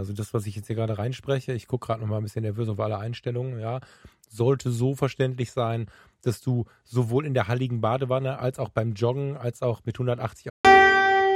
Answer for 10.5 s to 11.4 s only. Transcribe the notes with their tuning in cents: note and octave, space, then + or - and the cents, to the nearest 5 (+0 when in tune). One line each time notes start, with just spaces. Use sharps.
G4 -25